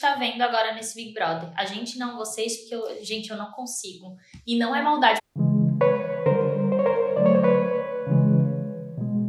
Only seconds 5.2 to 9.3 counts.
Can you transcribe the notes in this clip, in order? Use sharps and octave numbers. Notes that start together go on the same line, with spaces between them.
C#3 E3 G#3
B4 C#5
D3 G3 A#4 C5
C5
C#5
A#4 C5
D3 F#3 A3 D5
C#5
C5
B4 C#5
C#3 E3 G#3
B2 G#3